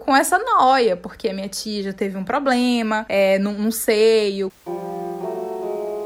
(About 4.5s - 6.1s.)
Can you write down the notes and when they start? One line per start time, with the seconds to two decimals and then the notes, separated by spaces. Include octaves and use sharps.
4.66 F3 G3
5.21 F#3 A3
5.63 G#3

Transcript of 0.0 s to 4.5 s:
com essa noia, porque a minha tia já teve um problema é, num, num seio